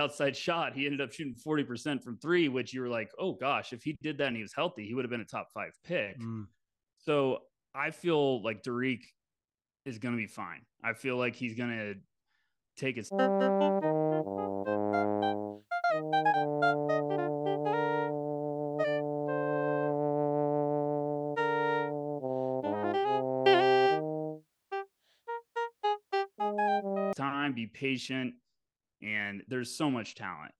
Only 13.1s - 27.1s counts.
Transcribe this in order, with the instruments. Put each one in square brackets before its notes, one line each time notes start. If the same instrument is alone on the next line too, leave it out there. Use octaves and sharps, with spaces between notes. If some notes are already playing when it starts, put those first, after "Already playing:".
Already playing: [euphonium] G3
[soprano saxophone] C4
C4
D4
[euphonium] D#3 [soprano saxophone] D#4
[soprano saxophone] F4
[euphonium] G2
[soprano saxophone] G#4
[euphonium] G#2 [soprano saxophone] C5
[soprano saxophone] F5
G5
F5
F5
[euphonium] D#3 [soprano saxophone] D#5
[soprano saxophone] G5
G#5
[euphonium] D3 [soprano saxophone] G5
[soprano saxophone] F5
D#5
G4
F4
G4
G#4
A#4
D#5
[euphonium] D3 [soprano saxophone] D5
[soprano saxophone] C5
[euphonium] D3 [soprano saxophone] A#4
[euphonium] C3
[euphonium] G#2 [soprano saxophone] D4
[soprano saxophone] D#4
F4
G4
[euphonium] C3 [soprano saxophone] G#4
[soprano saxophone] G4
F4
G4
[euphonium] D#3
[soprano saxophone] G4
A#4
A#4
G#4
G4
[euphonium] G#3 [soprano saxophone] G#4
[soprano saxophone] G#5
G5
[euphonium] G3
[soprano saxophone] D#5